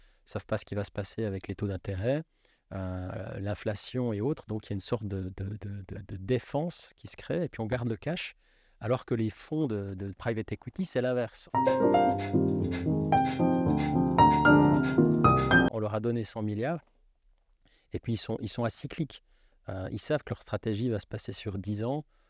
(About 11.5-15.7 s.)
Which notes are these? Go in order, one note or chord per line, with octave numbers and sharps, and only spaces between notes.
C3 A#5
C5
G3 D4 F4 A#4
F5
G2
D#3 G3 C4 F4
F2
D#3 G#3
C3 G5
F3 C4 D#4
D2
C3 F3
D2 A#5
D3 F3 G#3 D4 F6
C3
D#3 A#3 F4
C2 D#6
C3 F3 G6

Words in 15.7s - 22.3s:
On leur a donné 100 milliards, et puis, ils sont, ils sont acycliques. Euh, ils savent que leur stratégie va se passer sur 10 ans,